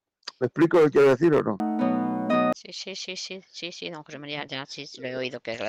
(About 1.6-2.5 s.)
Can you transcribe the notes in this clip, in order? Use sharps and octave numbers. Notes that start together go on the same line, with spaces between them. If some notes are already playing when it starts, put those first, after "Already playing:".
Already playing: A3 D#4 F#5
B2 F#3 B3
B2 F#3 B3 D#5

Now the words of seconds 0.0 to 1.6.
¿Me explico lo que quiero decir o no?